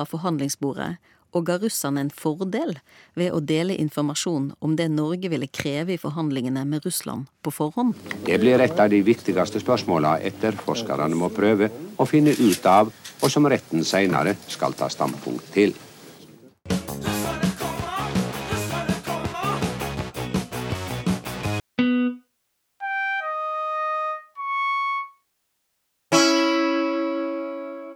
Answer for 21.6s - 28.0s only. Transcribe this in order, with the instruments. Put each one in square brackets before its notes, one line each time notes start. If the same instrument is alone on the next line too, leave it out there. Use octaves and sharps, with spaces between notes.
[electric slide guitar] B3
[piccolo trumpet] G5
D#5
C#6
[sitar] C#4 E4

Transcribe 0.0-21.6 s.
av forhandlingsbordet og ga russerne en fordel ved å dele informasjon om det Norge ville kreve i forhandlingene med Russland på forhånd? Det blir et av de viktigste spørsmåla etterforskerne må prøve å finne ut av, og som retten seinere skal ta standpunkt til.